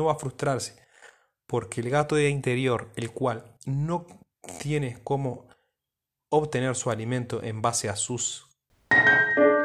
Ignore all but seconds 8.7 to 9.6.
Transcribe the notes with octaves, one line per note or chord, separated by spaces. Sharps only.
A#6
G6
D4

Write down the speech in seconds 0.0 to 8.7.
va a frustrarse, porque el gato de interior, el cual no tiene como obtener su alimento en base a sus